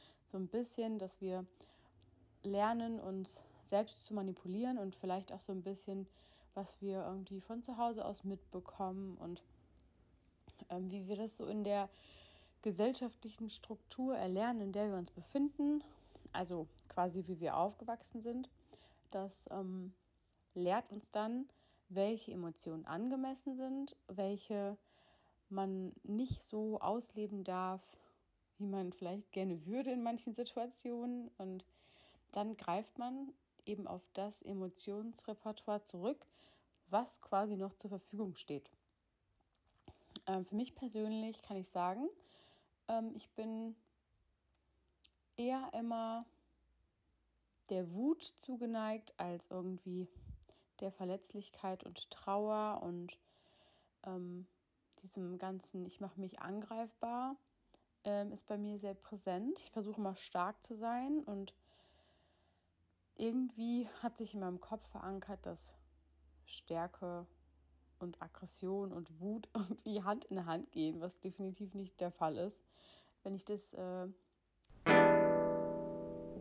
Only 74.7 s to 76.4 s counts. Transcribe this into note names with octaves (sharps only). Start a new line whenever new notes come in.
E3 G3 G#3 B3 D4